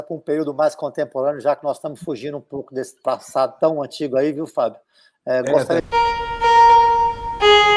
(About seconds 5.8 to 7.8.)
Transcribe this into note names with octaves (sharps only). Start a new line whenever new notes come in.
A#4
A#4
G#4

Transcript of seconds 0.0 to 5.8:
para um período mais contemporâneo, já que nós estamos fugindo um pouco desse passado tão antigo aí, viu, Fábio? É, é, gostaria